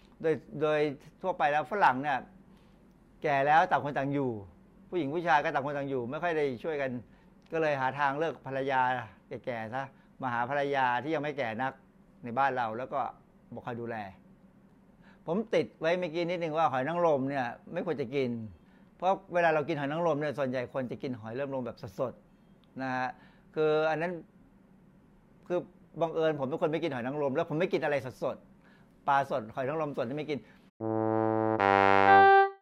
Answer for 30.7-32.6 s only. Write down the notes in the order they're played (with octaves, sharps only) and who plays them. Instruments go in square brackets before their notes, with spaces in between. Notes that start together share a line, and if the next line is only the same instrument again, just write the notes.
[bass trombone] A2
G2
[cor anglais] G4